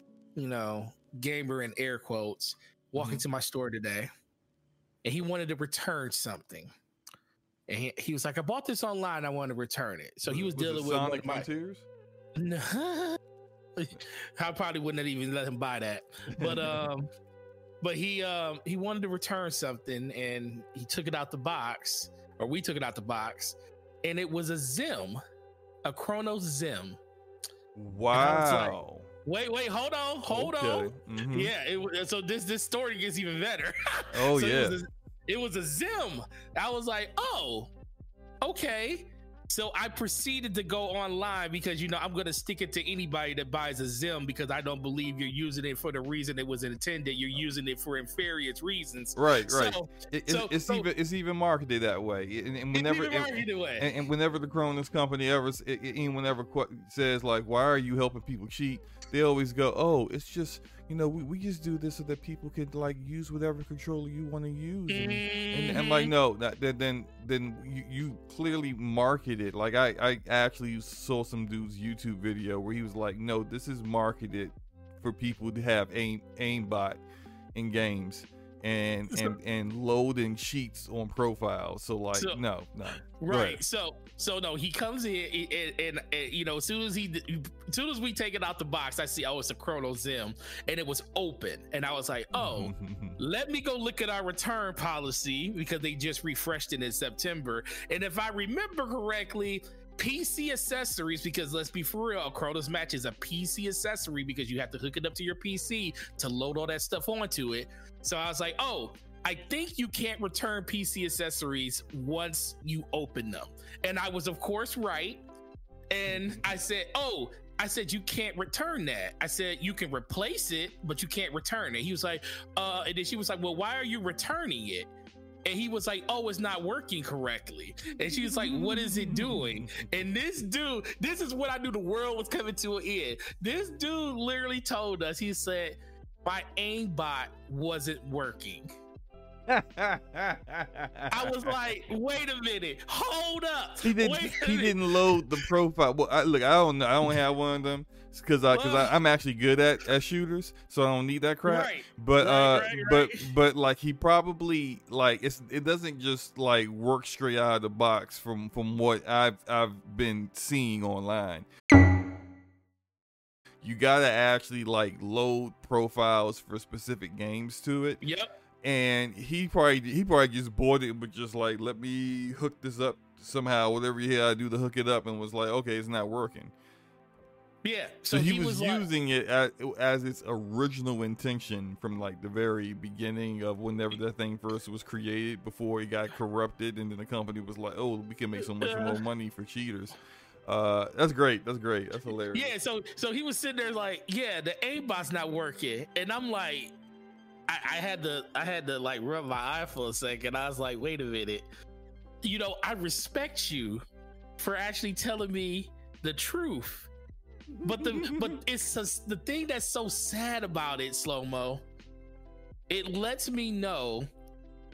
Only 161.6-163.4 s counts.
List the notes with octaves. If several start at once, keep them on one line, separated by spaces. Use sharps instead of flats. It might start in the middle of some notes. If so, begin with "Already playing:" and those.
F#2 C#4 B6